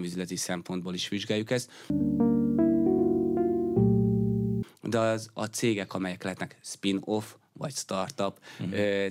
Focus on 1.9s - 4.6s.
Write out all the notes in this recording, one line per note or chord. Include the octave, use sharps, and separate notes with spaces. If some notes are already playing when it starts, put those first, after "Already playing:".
Already playing: D2 D3 G3 C#4 D4
A#3
A#3
E4
F#4
F4
F4
C2 A#2 F#3 A3 G4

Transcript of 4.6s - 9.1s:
de az a cégek, amelyek lehetnek spin-off vagy startup uh-huh.